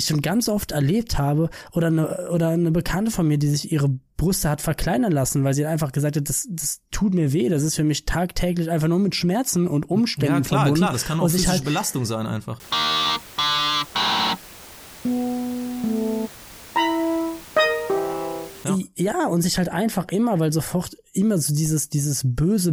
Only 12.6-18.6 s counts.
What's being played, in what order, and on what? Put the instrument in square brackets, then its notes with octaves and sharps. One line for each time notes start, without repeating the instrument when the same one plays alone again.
[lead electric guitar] D#3 A#3
D3
F#2 A2
[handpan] B3
A3
[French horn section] E4 [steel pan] A#5 B5
[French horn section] A#4 [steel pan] D#5 D#6
[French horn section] C3 E3 [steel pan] G4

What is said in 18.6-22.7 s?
ja. ja, und sich halt einfach immer, weil sofort immer so dieses, dieses böse